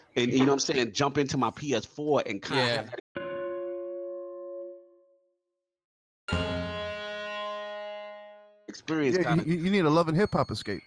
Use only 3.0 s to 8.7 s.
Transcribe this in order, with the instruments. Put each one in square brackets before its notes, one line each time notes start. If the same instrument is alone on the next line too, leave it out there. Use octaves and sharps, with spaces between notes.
[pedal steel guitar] F4 C#5 F#6
[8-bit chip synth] F2 F6 [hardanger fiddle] G#3